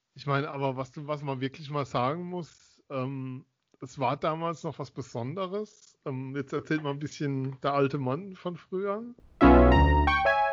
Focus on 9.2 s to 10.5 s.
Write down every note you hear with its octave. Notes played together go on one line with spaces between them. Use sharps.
B1 B3 C#4 F4 E5
D2 A#5
G5 C#6
C#5 E5 G#5